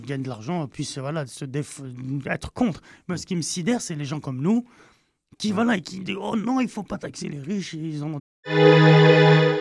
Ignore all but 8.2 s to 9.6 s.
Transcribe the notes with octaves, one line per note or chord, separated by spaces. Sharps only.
D#3 G#4 B4 A6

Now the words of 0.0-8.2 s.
gagne de l'argent puisse voilà, se déf- être contre. Mais ce qui me sidère, c'est les gens comme nous qui, voilà, qui disent Oh non, il faut pas taxer les riches, ils en ont